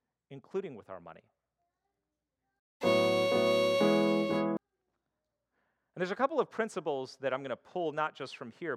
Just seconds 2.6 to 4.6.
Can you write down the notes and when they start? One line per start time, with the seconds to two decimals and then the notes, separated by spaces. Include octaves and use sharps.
2.83 A2 F#3 B3 C#5
3.32 A2 F#3 B3
3.80 E3 G#3 B3 E4 G#4
4.29 E3 G#3 B3 E4 G#4